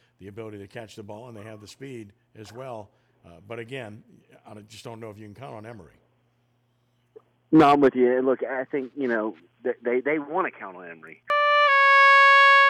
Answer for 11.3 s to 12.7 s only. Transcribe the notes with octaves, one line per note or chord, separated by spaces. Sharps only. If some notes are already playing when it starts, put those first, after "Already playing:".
Already playing: D5
C#5